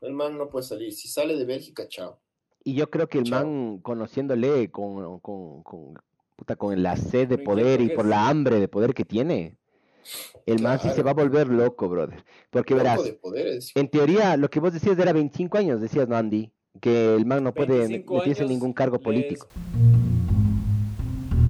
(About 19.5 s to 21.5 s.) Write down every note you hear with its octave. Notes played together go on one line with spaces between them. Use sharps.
F3
A#2
F2
G#1
G#2
C3
D#1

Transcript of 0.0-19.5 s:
El man no puede salir. Si sale de Bélgica, chao. Y yo creo que el Chao. man, conociéndole con, con, con, puta, con la sed de poder y por la hambre de poder que tiene, el man sí se va a volver loco, brother. Porque Loco verás, de poderes. en teoría, lo que vos decías era 25 años, decías, ¿no, Andy? Que el man no puede 25 meterse en ningún cargo político.